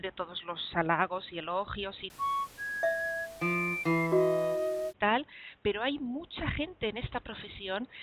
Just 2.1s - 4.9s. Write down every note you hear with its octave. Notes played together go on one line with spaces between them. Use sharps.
C#6
G#6
E5
F3 D7
E3 C7
F#4 D#5